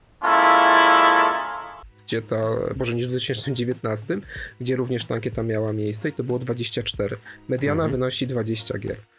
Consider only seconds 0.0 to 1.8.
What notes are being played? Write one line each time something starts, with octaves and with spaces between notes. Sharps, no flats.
G#3 A#3 C#4 E4 F4 A4